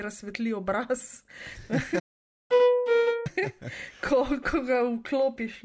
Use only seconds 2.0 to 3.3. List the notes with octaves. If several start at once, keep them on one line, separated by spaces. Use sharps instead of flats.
B4
A#4